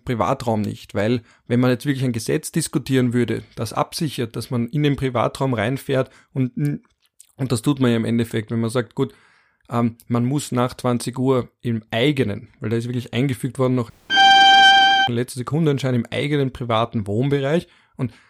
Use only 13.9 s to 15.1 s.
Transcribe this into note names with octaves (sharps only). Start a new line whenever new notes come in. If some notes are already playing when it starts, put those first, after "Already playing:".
G5 G6